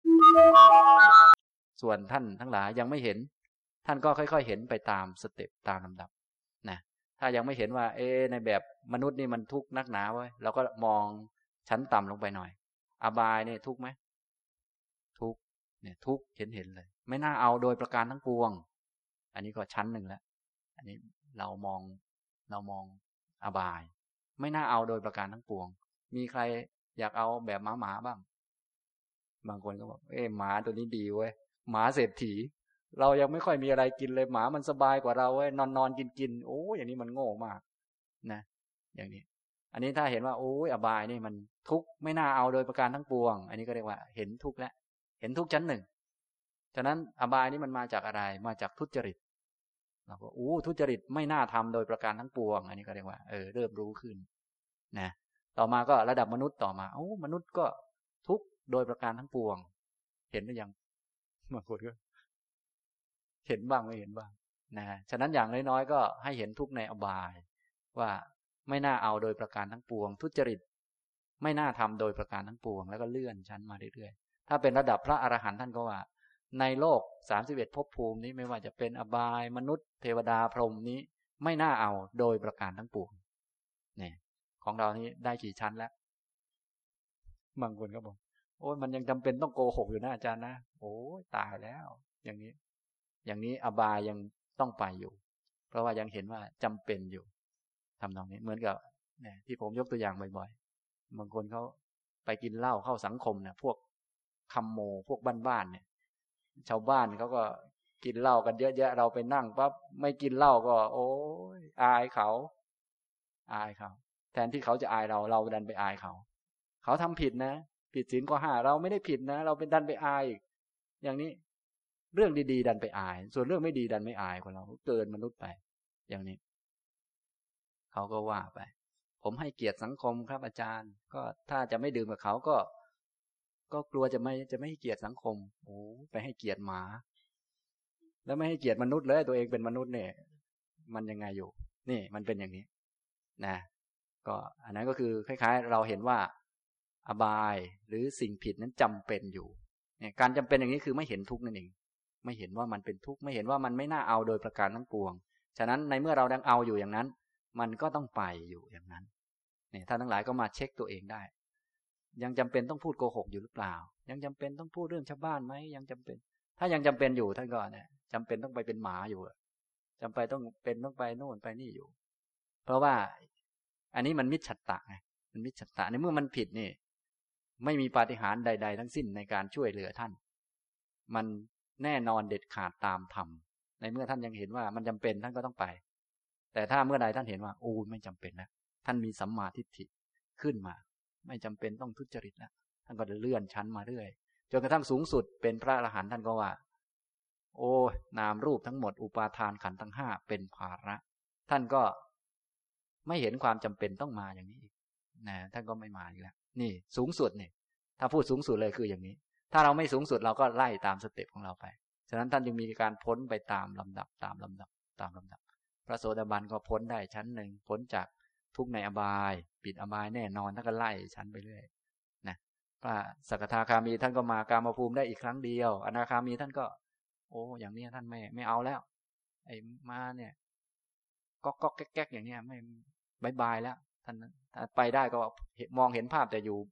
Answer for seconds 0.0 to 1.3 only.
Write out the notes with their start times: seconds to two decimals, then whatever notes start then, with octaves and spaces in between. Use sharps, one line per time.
0.06 E4
0.20 D#6
0.35 E5
0.53 C#6
0.70 G#5
0.84 G#5
0.98 F#6
1.10 E6